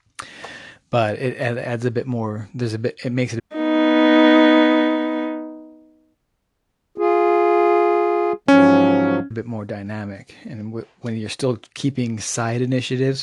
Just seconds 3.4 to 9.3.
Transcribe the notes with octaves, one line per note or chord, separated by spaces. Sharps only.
B3 D#4
F4 G#4
G#2 F3 F#3 C#4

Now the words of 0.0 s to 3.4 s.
but it adds a bit more. There's a bit. It makes it